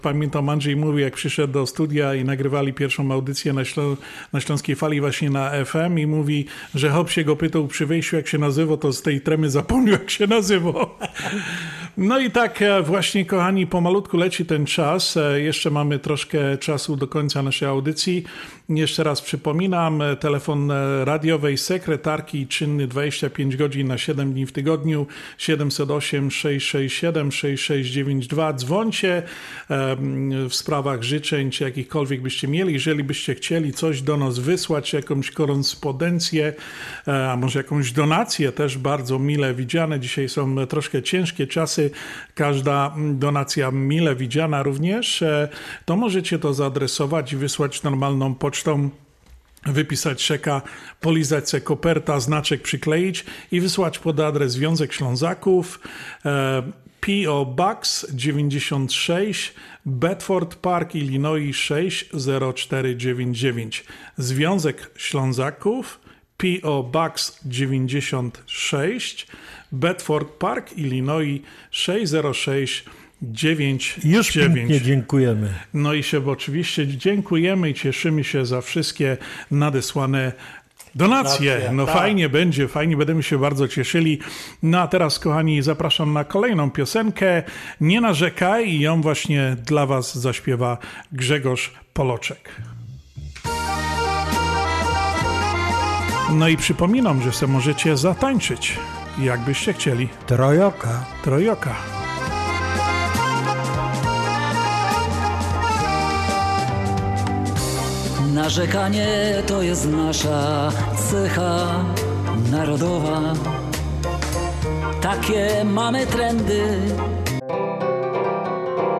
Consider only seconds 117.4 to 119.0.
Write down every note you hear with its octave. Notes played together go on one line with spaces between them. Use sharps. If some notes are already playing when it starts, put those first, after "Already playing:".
Already playing: C3
E3 G3
C3 F#4
G4
E3 G3 A#3
G4
C3 F#4
C4
E3 G3 A#3